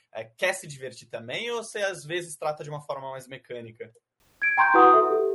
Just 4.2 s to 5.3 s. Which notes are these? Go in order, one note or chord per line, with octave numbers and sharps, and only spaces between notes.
G#6 D7
G5 A#5 C6 C#6 G6
E4 F#4 B4 F#5 D#6
A4 E5
G4